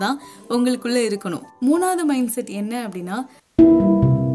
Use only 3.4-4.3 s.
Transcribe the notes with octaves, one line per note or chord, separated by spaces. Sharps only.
A#3 E4
G3
C3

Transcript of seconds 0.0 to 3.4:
தான் உங்களுக்குள்ளே இருக்கணும். மூணாவது மைண்ட் செட் என்ன அப்படின்னா